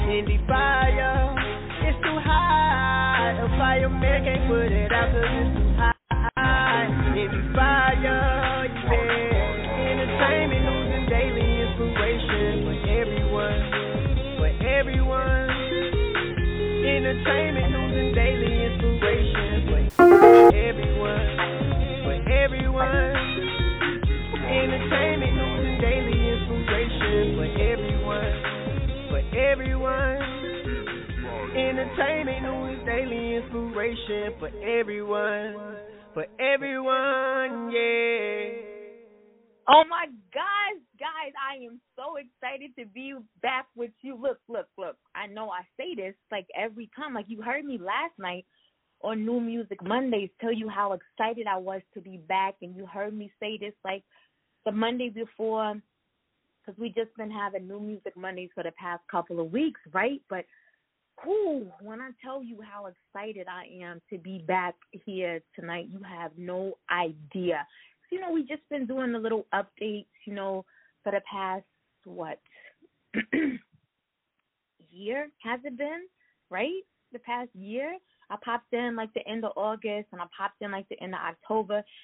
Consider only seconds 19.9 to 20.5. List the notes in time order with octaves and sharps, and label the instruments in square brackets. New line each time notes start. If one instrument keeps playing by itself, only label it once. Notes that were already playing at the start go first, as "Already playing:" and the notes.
[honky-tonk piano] F4
G4
[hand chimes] F4 A#4 F5 [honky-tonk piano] G#4